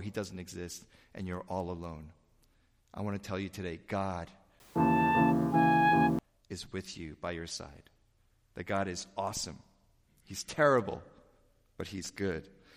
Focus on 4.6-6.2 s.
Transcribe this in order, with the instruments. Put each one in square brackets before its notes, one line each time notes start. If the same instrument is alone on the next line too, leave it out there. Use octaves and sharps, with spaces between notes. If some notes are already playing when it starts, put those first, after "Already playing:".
[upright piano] D#2 C#3 E3 [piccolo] A5
[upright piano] D#2 C#3 E3
[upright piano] D#2 C#3 E3 [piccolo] G#5
[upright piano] D#2 C#3 E3